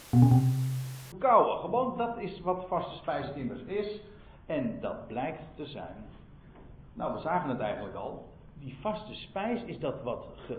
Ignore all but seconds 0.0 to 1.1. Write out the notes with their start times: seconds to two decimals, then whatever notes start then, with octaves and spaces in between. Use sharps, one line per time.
0.13 B2
0.22 C#3
0.31 C3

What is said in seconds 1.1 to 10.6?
kouwen. Gewoon dat is wat vaste spijs immers is. En dat blijkt te zijn nou, we zagen het eigenlijk al. Die vaste spijs is dat wat,